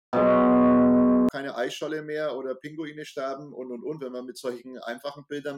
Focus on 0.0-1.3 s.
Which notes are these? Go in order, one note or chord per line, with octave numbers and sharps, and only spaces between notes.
B2 F#3 G#3